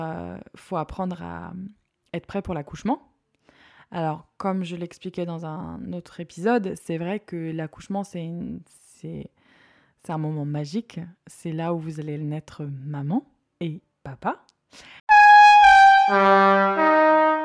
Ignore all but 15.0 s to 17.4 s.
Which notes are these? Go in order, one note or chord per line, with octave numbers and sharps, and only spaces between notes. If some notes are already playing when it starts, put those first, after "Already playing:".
G#5
G5
G3
D#4